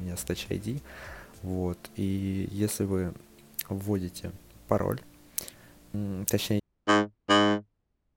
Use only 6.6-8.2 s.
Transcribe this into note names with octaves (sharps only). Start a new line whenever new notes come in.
G#2
G#2